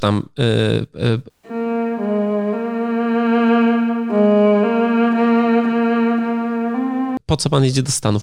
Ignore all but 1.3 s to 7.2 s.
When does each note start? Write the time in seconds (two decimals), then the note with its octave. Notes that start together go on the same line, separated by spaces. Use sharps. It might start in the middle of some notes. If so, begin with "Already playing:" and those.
1.47 A#3
2.00 G#3
2.53 A#3
4.11 G#3
4.63 A#3
5.15 A#3
5.68 A#3
6.22 A#3
6.74 C4